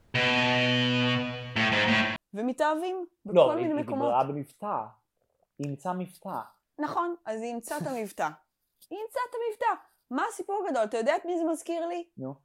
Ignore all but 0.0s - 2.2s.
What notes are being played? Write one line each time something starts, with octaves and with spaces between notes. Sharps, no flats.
B2
A2
G#2
A2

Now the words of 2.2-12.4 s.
ומתאהבים בכל לא, מיני היא, היא מקומות. דיברה במבטא. היא אימצה מבטא. נכון, אז היא אימצה את המבטא. היא אימצה את המבטא. מה הסיפור הגדול? אתה יודע את מי זה מזכיר לי? נו.